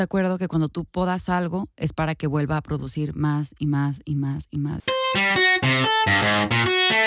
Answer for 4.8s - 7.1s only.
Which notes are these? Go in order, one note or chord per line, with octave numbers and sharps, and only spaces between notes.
C5
G3
F#4
C3
A4
G2
G#2
A#2
F#4
A3